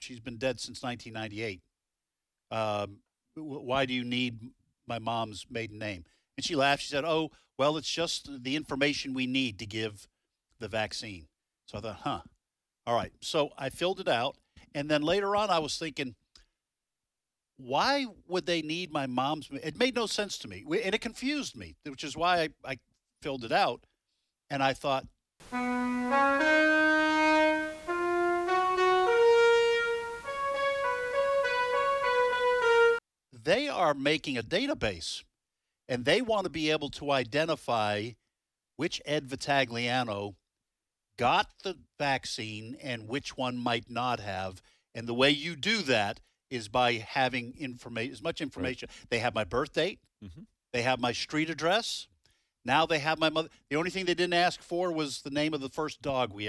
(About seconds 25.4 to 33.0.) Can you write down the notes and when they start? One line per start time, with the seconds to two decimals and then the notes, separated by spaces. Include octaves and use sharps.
25.52 B3
26.11 C#4
26.40 D#4
27.88 F4
28.47 F#4
28.77 F#4
29.07 A#4
30.25 C#5
30.54 C#5
30.84 B4
31.13 C#5
31.43 B4
31.73 C#5
32.03 B4
32.32 B4
32.62 A#4